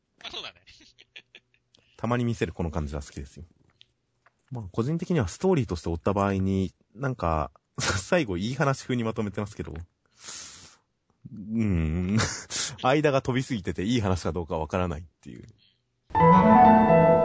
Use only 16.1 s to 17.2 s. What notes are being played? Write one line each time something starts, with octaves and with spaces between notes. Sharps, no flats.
A5
E3 B5
F#3
B5
A3
B3 A5
A3 A5
E3 E5
E3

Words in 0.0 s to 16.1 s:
まあそうだね。たまに見せるこの感じは好きですよ。まあ個人的にはストーリーとして追った場合に、なんか、 最後いい話風にまとめてますけど、うーん、間が飛びすぎてていい話かどうかわからないっていう。